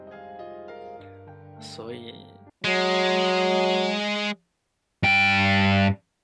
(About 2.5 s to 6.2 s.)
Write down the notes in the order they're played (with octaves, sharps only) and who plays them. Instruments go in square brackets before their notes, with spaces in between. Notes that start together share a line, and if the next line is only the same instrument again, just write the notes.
[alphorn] F#3 [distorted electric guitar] G#3
[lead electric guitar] G2 G5